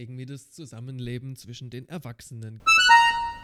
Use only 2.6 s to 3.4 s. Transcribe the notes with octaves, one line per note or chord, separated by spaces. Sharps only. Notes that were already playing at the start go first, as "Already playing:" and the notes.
E6
F#6
A#5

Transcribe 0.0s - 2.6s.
irgendwie das Zusammenleben zwischen den Erwachsenen